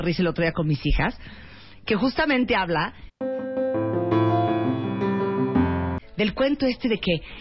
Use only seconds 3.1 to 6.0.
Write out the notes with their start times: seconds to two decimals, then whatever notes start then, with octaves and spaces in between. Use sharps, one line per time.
3.21 C4
3.39 C4
3.57 C4
3.74 A2
3.93 F3
4.11 A2
4.30 F4
4.47 A2
4.65 C3
4.84 G3
5.01 G3
5.20 G3
5.38 C3
5.55 F2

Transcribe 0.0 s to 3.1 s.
risa el otro día con mis hijas, que justamente habla